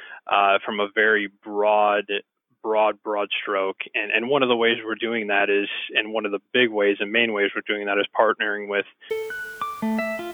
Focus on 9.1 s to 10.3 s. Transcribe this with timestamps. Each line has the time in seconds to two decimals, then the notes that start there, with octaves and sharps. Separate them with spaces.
9.11 A4
9.30 F#6
9.61 D6
9.82 A3
9.99 E5
10.19 F4